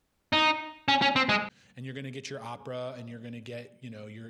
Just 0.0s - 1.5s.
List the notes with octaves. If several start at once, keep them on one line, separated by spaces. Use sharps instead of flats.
D#4
C#4
C#4
C4
G#3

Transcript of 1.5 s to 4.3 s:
And you're going to get your opera, and you're going to get, you know, your